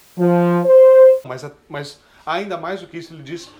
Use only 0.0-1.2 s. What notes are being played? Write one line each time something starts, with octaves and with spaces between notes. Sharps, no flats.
F3
C5